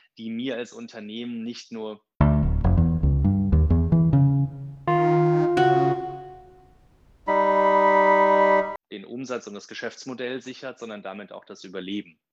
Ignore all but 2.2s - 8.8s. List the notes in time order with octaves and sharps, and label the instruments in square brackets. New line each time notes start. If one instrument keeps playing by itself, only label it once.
[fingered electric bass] D2
D1
F1
E2
C#2
G2
D#2
E2
E3
C#3
[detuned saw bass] D#3 [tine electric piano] F4
[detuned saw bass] C#3 [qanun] F#4
[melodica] G3 D#4 B5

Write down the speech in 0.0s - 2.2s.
die mir als Unternehmen nicht nur